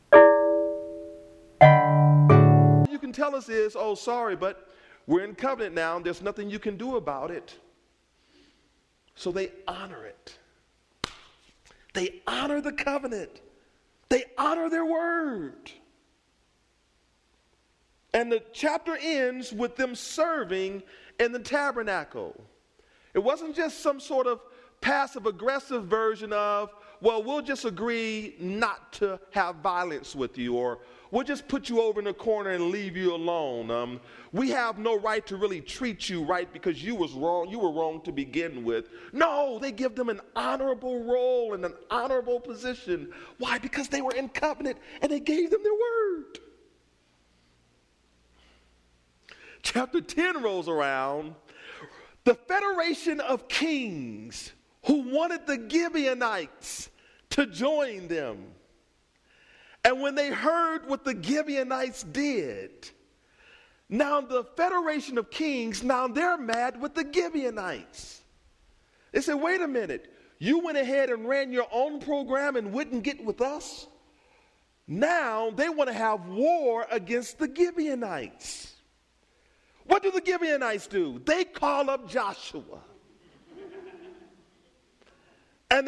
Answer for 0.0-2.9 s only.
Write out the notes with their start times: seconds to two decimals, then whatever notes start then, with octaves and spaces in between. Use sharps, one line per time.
0.13 E4 G#4 D5
1.61 D3 D#5 F#5 G5 B5
2.30 A2 D4 F#4 G#4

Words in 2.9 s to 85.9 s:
you can tell us is, oh, sorry, but we're in covenant now, and there's nothing you can do about it. So they honor it. They honor the covenant. They honor their word. And the chapter ends with them serving in the tabernacle. It wasn't just some sort of passive aggressive version of, well, we'll just agree not to have violence with you, or we'll just put you over in the corner and leave you alone. Um, we have no right to really treat you right because you was wrong. You were wrong to begin with. No, they give them an honorable role and an honorable position. Why? Because they were in covenant and they gave them their word. Chapter 10 rolls around. The Federation of Kings who wanted the Gibeonites to join them. And when they heard what the Gibeonites did, now the Federation of Kings, now they're mad with the Gibeonites. They said, wait a minute, you went ahead and ran your own program and wouldn't get with us? Now they want to have war against the Gibeonites. What do the Gibeonites do? They call up Joshua. And